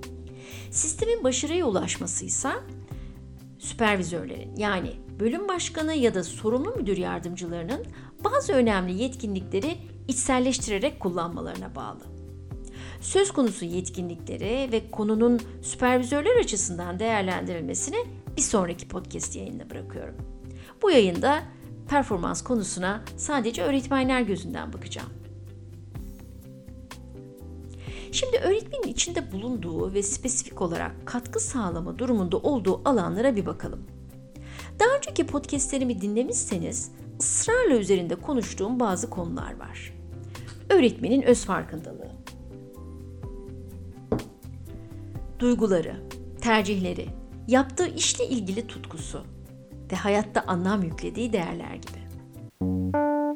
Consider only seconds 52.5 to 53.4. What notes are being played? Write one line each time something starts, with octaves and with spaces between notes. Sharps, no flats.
F#2
D4